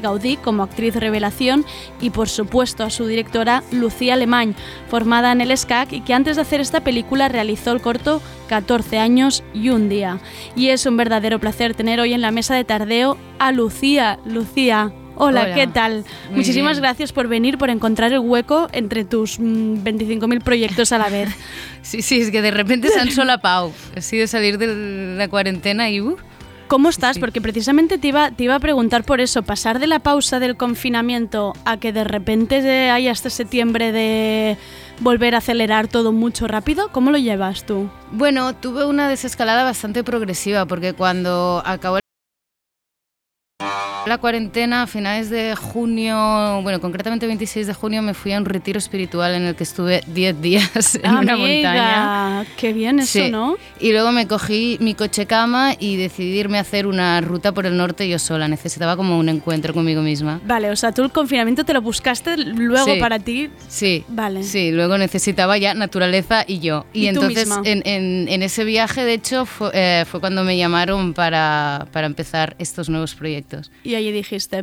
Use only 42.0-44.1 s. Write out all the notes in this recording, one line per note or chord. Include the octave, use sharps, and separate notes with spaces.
G2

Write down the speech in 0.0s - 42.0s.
Gaudí como actriz revelación, y por supuesto a su directora Lucía Alemany, formada en el SCAC y que antes de hacer esta película realizó el corto 14 años y un día. Y es un verdadero placer tener hoy en la mesa de tardeo a Lucía. Lucía. Hola, Hola. ¿qué tal? Muy Muchísimas bien. gracias por venir, por encontrar el hueco entre tus mm, 25.000 proyectos a la vez. Sí, sí, es que de repente se han solapado. Ha sido salir de la cuarentena y... uh, ¿Cómo estás? Porque precisamente te iba, te iba a preguntar por eso, pasar de la pausa del confinamiento a que de repente de- hay hasta septiembre de volver a acelerar todo mucho rápido, ¿cómo lo llevas tú? Bueno, tuve una desescalada bastante progresiva porque cuando acabó